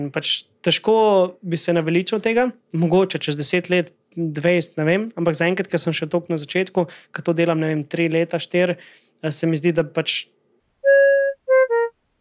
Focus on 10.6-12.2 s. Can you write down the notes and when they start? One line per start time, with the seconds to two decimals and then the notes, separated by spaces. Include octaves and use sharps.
10.84 C#5
11.48 C5
11.69 A#4